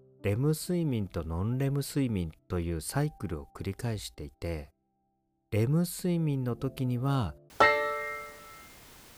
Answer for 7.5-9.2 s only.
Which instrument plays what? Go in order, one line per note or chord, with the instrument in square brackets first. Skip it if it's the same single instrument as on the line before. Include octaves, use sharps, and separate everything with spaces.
[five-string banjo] A4 D5 [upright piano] E6 A#6 C7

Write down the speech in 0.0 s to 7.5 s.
レム睡眠とノンレム睡眠というサイクルを繰り返していてレム睡眠の時には